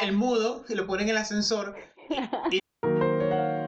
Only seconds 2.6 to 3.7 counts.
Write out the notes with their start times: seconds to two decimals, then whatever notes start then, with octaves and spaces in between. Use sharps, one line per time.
2.83 D#3 F#3 A#3 D#4 A#4
3.01 C5
3.20 C#5
3.31 F#5
3.38 F5